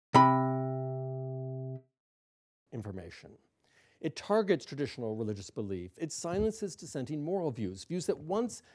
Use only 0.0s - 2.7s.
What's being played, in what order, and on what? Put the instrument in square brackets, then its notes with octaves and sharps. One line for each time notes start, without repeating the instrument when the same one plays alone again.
[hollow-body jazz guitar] C3 B5